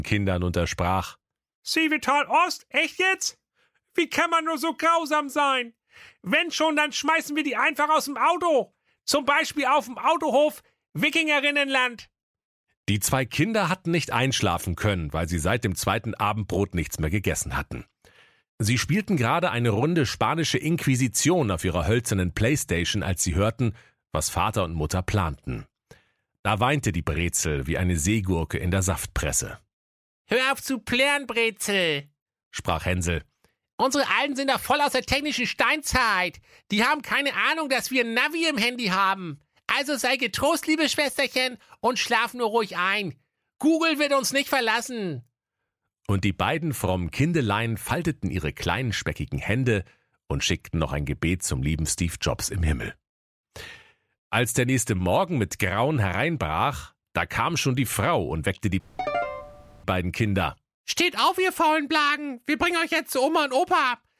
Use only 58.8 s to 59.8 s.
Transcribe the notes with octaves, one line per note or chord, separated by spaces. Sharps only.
F#5
D5
F5
C5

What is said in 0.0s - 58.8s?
Kindern und er sprach: Seevetal Ost? Echt jetzt? Wie kann man nur so grausam sein? Wenn schon, dann schmeißen wir die einfach aus dem Auto. Zum Beispiel auf dem Autohof Wikingerinnenland. Die zwei Kinder hatten nicht einschlafen können, weil sie seit dem zweiten Abendbrot nichts mehr gegessen hatten. Sie spielten gerade eine Runde spanische Inquisition auf ihrer hölzernen Playstation, als sie hörten, was Vater und Mutter planten. Da weinte die Brezel wie eine Seegurke in der Saftpresse. Hör auf zu plären, Brezel, sprach Hänsel. Unsere Alten sind doch voll aus der technischen Steinzeit. Die haben keine Ahnung, dass wir ein Navi im Handy haben. Also sei getrost, liebe Schwesterchen, und schlaf nur ruhig ein. Google wird uns nicht verlassen. Und die beiden frommen Kindelein falteten ihre kleinen speckigen Hände und schickten noch ein Gebet zum lieben Steve Jobs im Himmel. Als der nächste Morgen mit Grauen hereinbrach, da kam schon die Frau und weckte die